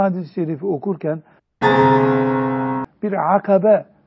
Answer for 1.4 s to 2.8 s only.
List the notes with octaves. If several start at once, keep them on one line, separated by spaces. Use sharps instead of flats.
G1 C3 G#4 A#5 A6